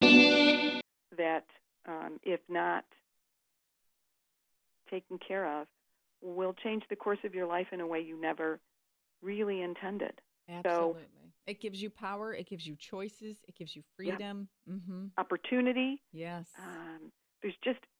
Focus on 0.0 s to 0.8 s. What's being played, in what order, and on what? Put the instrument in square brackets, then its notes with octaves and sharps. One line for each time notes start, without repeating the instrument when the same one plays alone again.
[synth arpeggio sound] B3 F#4 B4 D5 [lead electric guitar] D4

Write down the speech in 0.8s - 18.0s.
that, um, if not taken care of, will change the course of your life in a way you never really intended. Absolutely. So, it gives you power, it gives you choices, it gives you freedom, yeah. mm-hmm. opportunity. Yes. Um, there's just